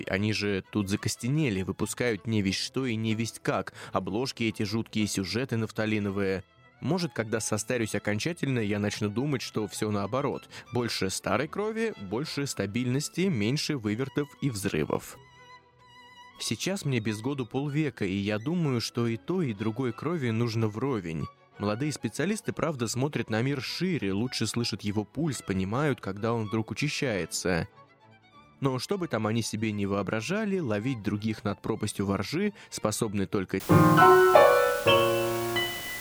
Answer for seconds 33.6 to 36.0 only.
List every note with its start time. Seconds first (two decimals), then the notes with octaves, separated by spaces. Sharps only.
33.69 A#2 D#3 F3
33.97 F#4 F#5 A#5 C6 E6 F#6
34.34 B4 C#5 D5 F#5 G#5
34.86 A#2 A#4 C#5 E7 F#7 G7
35.56 B6 F#7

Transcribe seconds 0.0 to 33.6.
Они же тут закостенели, выпускают не весть что и не весть как. Обложки эти жуткие сюжеты нафталиновые. Может, когда состарюсь окончательно, я начну думать, что все наоборот. Больше старой крови, больше стабильности, меньше вывертов и взрывов. Сейчас мне без году полвека, и я думаю, что и той, и другой крови нужно вровень. Молодые специалисты, правда, смотрят на мир шире, лучше слышат его пульс, понимают, когда он вдруг учащается. Но что бы там они себе не воображали, ловить других над пропастью воржи способны только